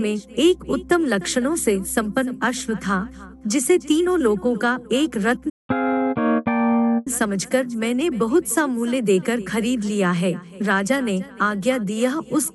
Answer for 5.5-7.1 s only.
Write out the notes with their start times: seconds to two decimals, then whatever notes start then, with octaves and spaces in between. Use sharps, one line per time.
5.70 C4 G#4 F5
6.17 A#3 D#4 C#5
6.47 A#3 D5 G5 A5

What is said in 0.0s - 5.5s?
में एक उत्तम लक्षणों से संपन्न अश्व था, जिसे तीनों लोगों का एक रत्न